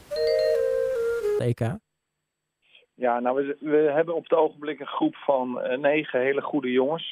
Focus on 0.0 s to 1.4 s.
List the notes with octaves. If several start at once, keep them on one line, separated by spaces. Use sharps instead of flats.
D5
A#4 D#5
C5
A#4
C5
A#4
G#4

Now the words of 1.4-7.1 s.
EK? Ja, nou, we, hebben op het ogenblik een groep van uh, negen hele goede jongens.